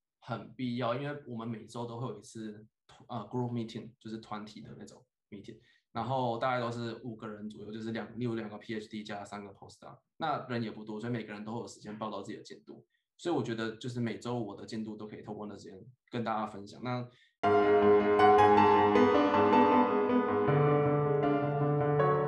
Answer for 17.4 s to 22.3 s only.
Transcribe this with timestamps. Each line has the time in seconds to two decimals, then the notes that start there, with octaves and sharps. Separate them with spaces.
17.43 G#2 F5
17.63 G#3
17.82 G#2
18.00 G#3
18.19 G#2 F#5
18.38 G#2 G#5
18.57 G#2 A5
18.76 G#2
18.95 B3
19.14 D4
19.34 G#2 A5
19.52 B3 A5
19.71 B3
19.90 G#3
20.09 B3
20.28 G#2
20.47 D3 D5
20.67 D4
20.86 D3
21.05 G#3
21.23 D4 F5
21.42 D3
21.61 D3
21.80 D3
21.99 F#3 C#5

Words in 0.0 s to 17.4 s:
很必要，因为我们每周都会有一次。呃，group meeting 就是团体的那种 meeting，然后大概都是五个人左右，就是两，例如两个 PhD 加三个 postdoc，那人也不多，所以每个人都会有时间报到自己的进度。所以我觉得就是每周我的进度都可以透过那时间跟大家分享。那